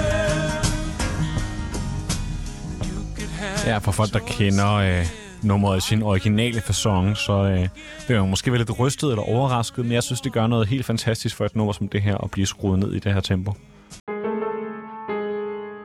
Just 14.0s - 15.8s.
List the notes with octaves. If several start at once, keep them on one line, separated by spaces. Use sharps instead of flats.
G#3 G#4
A3 A4
A3 A4
G#3 G#4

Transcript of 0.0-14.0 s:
Ja, for folk, der kender øh, nummeret i sin originale fasong, så øh, vil man måske være lidt rystet eller overrasket, men jeg synes, det gør noget helt fantastisk for et nummer som det her at blive skruet ned i det her tempo.